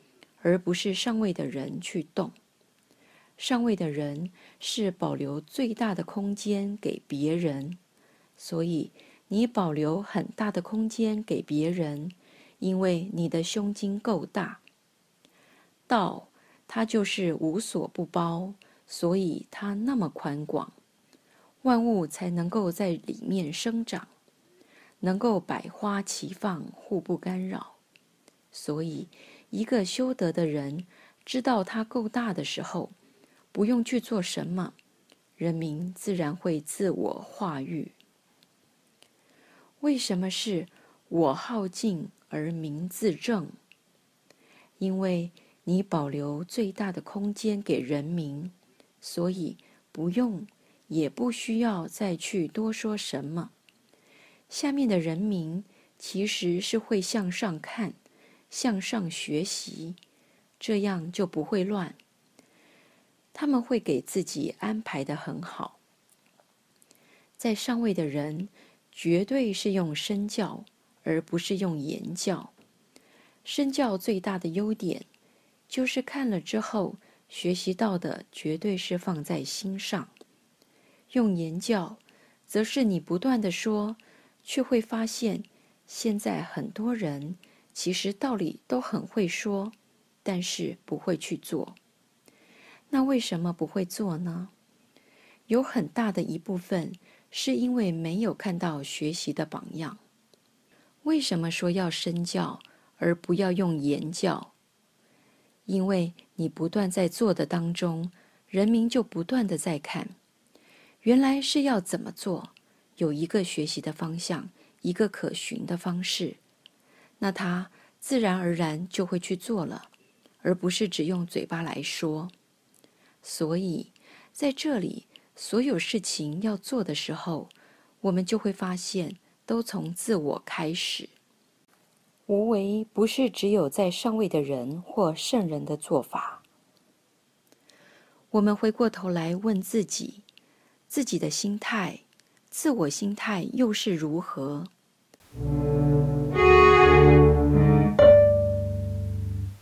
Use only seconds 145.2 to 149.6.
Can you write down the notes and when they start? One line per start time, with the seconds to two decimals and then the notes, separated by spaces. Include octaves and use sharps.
145.34 B1 D3
146.35 D2 F#4 G#4
146.79 D2 D3
147.52 G#2
147.99 D2 G2 A3 D5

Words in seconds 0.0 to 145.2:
而不是上位的人去动。上位的人是保留最大的空间给别人，所以你保留很大的空间给别人，因为你的胸襟够大。道它就是无所不包，所以它那么宽广。万物才能够在里面生长，能够百花齐放，互不干扰。所以，一个修德的人知道他够大的时候，不用去做什么，人民自然会自我化育。为什么是我好静而民自正？因为你保留最大的空间给人民，所以不用。也不需要再去多说什么。下面的人民其实是会向上看，向上学习，这样就不会乱。他们会给自己安排的很好。在上位的人绝对是用身教，而不是用言教。身教最大的优点，就是看了之后学习到的绝对是放在心上。用言教，则是你不断的说，却会发现，现在很多人其实道理都很会说，但是不会去做。那为什么不会做呢？有很大的一部分是因为没有看到学习的榜样。为什么说要身教，而不要用言教？因为你不断在做的当中，人民就不断的在看，原来是要怎么做，有一个学习的方向，一个可循的方式，那他自然而然就会去做了，而不是只用嘴巴来说。所以在这里，所有事情要做的时候，我们就会发现，都从自我开始。无为不是只有在上位的人或圣人的做法。我们回过头来问自己，自己的心态，自我心态又是如何？